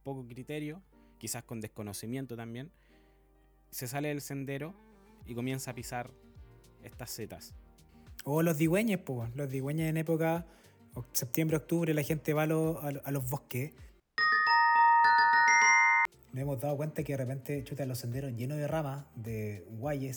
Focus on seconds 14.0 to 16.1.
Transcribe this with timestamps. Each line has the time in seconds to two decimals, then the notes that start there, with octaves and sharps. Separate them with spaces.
14.18 D#6 A#6
14.32 A6
14.47 A#5 A#6
14.76 A#5
15.04 F#6 A6
15.18 A6
15.33 F#6 A#6
15.48 C7
15.62 C6 C7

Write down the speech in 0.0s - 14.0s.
poco criterio, quizás con desconocimiento también, se sale del sendero y comienza a pisar estas setas. O los digüeñes, pues, los digüeñes en época septiembre, octubre, la gente va a, los bosques.